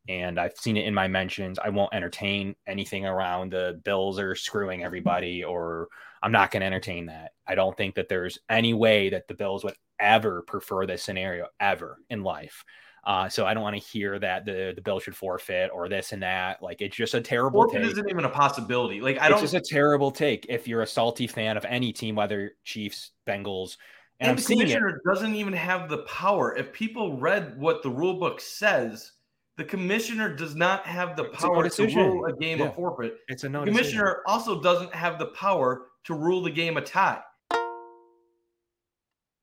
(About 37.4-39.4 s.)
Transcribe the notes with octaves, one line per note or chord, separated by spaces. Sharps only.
F4 A#4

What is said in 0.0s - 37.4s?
And I've seen it in my mentions. I won't entertain anything around the Bills are screwing everybody, or I'm not going to entertain that. I don't think that there's any way that the Bills would ever prefer this scenario ever in life. Uh, so I don't want to hear that the the bill should forfeit or this and that. Like it's just a terrible forfeit take. isn't even a possibility. Like I it's don't. It's just a terrible take if you're a salty fan of any team, whether Chiefs, Bengals. And, and the commissioner doesn't even have the power. If people read what the rule book says, the commissioner does not have the power to rule a game yeah. a forfeit. It's a no. The commissioner decision. also doesn't have the power to rule the game a tie.